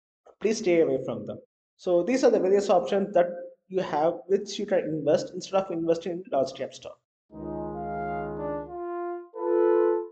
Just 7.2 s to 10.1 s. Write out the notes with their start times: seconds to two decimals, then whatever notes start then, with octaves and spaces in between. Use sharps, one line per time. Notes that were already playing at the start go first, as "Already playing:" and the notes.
7.32 C#2 D#3 G#3 D#4
7.75 F5
8.38 D4
8.69 F4
9.36 F4 A4 B4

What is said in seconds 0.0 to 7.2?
please stay away from them. So these are the various options that you have which you can invest instead of investing in large cap stock.